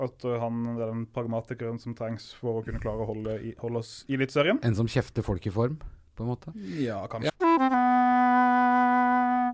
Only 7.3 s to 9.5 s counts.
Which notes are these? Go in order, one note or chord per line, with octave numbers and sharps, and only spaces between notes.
F#4
E4
C4
C4
B3